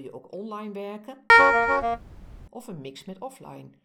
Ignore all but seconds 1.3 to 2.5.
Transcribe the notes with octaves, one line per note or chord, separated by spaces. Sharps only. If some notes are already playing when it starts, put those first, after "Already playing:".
Already playing: A#4
C#4 F#4
A#3
C#4 F#4
A#3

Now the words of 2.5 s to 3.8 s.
of een mix met offline?